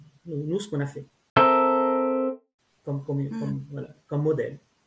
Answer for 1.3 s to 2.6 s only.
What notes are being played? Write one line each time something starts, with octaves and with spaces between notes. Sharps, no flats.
C4 A4 A#4 E5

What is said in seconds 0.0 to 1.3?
nous, ce qu'on a fait